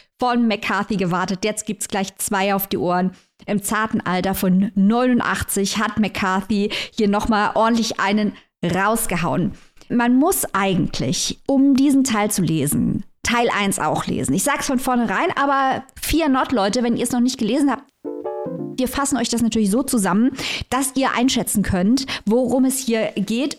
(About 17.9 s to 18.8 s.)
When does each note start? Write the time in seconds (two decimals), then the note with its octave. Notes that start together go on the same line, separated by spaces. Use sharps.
18.05 D4 F4 A4 B4
18.24 F#4 A4 D5 G#5
18.45 E3 F3 C4 D#4 B4 C5
18.58 D3 G#3 C4 D4 F4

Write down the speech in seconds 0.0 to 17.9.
von McCarthy gewartet. Jetzt gibt's gleich zwei auf die Ohren. Im zarten Alter von 89 hat McCarthy hier nochmal ordentlich einen rausgehauen. Man muss eigentlich, um diesen Teil zu lesen, Teil 1 auch lesen. Ich sag's von vornherein, aber vier Not, Leute, wenn ihr es noch nicht gelesen habt,